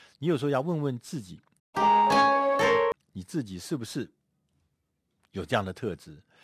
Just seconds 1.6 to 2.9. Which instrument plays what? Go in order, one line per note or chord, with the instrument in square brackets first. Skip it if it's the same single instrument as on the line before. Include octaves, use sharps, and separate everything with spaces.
[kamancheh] G#3 A#5 [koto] G4
[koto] C#4 G#5 [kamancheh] C#5
[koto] A4 A#4 C5